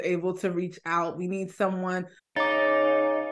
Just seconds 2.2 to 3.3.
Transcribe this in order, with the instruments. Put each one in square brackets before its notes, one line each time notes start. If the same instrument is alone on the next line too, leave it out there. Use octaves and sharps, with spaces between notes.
[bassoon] C#3 [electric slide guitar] D#4 [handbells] D6 A6